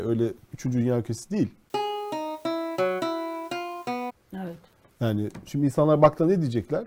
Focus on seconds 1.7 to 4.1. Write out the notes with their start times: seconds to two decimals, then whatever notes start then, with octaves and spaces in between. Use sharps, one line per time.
1.74 G#4
2.12 D#4
2.45 E4
2.78 F#3
3.02 E4
3.51 F4
3.87 B3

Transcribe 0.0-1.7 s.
Öyle 3. dünya ülkesi değil.